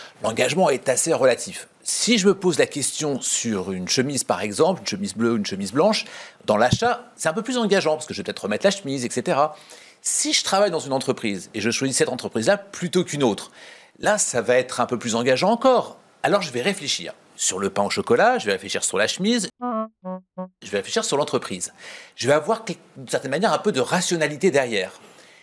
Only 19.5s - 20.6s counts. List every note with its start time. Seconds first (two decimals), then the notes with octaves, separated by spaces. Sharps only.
19.62 B3
19.72 A3
20.05 F#3
20.38 F#3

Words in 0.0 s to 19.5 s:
L'engagement est assez relatif. Si je me pose la question sur une chemise, par exemple, une chemise bleue, une chemise blanche, dans l'achat, c'est un peu plus engageant parce que je vais peut-être remettre la chemise, etc. Si je travaille dans une entreprise et je choisis cette entreprise-là plutôt qu'une autre, là, ça va être un peu plus engageant encore. Alors, je vais réfléchir sur le pain au chocolat, je vais réfléchir sur la chemise,